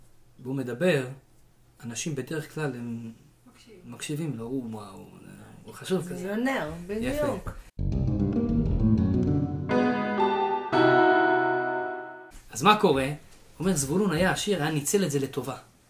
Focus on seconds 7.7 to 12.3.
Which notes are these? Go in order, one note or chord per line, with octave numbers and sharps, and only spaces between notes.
F#1
C2
G#2
G2
A#3
G#1
E1
A2
F#2
B2
D3
G#3 B3
G4 A5
C3 D#4 E4 F#4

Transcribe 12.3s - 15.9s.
אז מה קורה? אומר, זבולון היה עשיר, היה ניצל את זה לטובה.